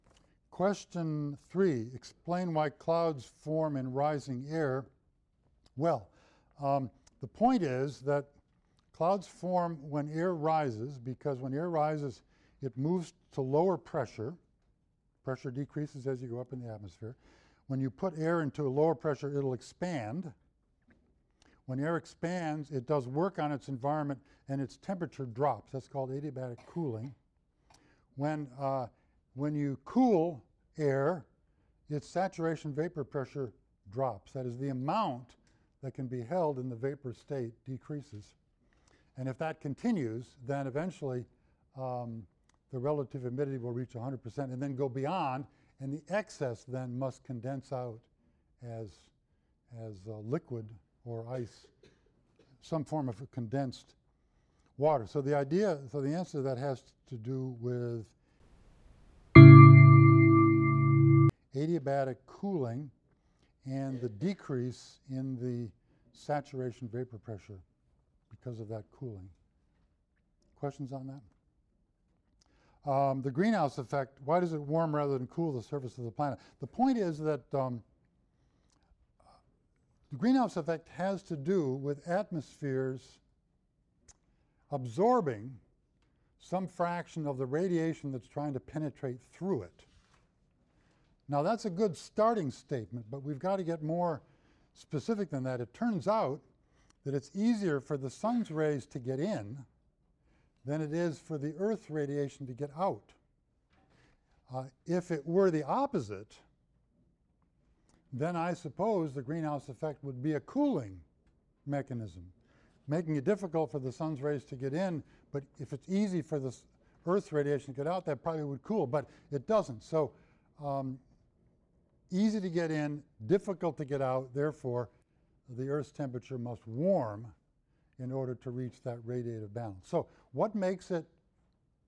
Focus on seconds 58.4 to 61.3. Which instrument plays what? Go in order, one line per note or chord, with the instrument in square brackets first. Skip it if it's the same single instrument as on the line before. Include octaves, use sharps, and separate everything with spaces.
[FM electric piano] A2 C#3 E4 D6 C7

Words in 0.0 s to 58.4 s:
question three Explain why clouds form in rising air well, um, the point is that clouds form when air rises because when air rises, it moves to lower pressure. Pressure decreases as you go up in the atmosphere. When you put air into a lower pressure, it'll expand. When air expands, it does work on its environment and its temperature drops. That's called adiabatic cooling. When, uh, when you cool air, its saturation vapor pressure drops. That is, the amount that can be held in the vapor state decreases. And if that continues, then eventually um, the relative humidity will reach 100% and then go beyond, and the excess then must condense out as, as uh, liquid or ice, some form of condensed water. So the idea, so the answer to that has to do with